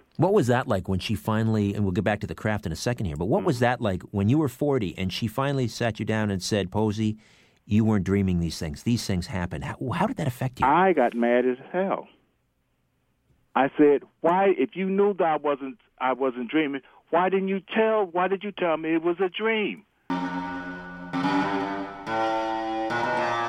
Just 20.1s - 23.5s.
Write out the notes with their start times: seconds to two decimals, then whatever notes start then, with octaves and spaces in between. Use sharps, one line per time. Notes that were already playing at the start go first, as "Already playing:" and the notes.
Already playing: F2
21.13 F2
21.23 F#2
21.41 G2
21.60 G2
22.07 A2
22.90 A#2
23.03 B2
23.17 A#2